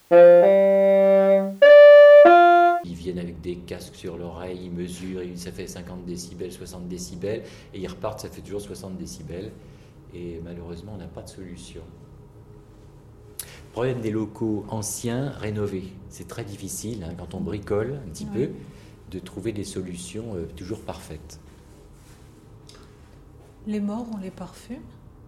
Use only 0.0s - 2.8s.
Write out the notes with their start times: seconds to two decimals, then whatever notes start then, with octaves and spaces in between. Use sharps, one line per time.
0.12 F3
0.43 G3
1.62 D5
2.25 F4